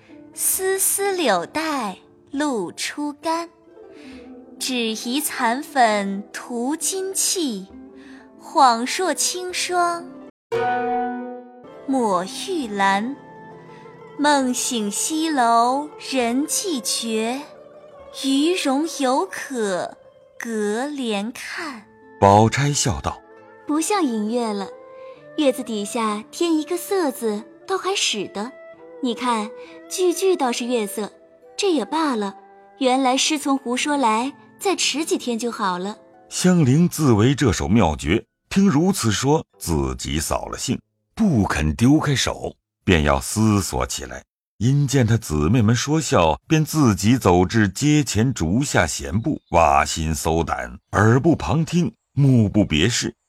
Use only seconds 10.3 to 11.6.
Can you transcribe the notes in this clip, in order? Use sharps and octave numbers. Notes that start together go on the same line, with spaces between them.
B3 F#4 A#4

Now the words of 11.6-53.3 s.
抹玉兰。梦醒西楼人寂绝，余容犹可隔帘看。宝钗笑道：“不像银月了，月子底下添一个色字，倒还使得。你看，句句倒是月色。”这也罢了，原来师从胡说来，再迟几天就好了。香菱自为这首妙绝，听如此说，自己扫了兴，不肯丢开手，便要思索起来。因见他姊妹们说笑，便自己走至阶前竹下闲步，挖心搜胆，耳不旁听，目不别视。